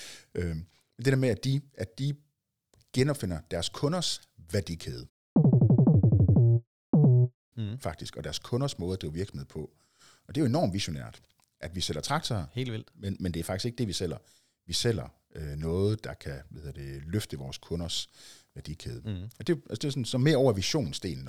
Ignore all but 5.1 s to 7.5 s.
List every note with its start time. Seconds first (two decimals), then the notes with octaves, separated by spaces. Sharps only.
5.36 D3
5.44 B2
5.53 A#2
5.61 G#2
5.70 A#2
5.78 B2
5.87 D3
5.94 F#2
6.03 G#2
6.12 F#2
6.20 F2
6.28 F#2
6.36 A#2
6.93 D3
7.04 B2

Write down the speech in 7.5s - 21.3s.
mm. faktisk, og deres kunders måde at drive virksomhed på. Og det er jo enormt visionært, at vi sælger traktorer, helt vildt. men, men det er faktisk ikke det, vi sælger. Vi sælger øh, noget, der kan hvad hedder det, løfte vores kunders værdikæde. Mm. Og det, er- altså det er sådan, så mere over visionsdelen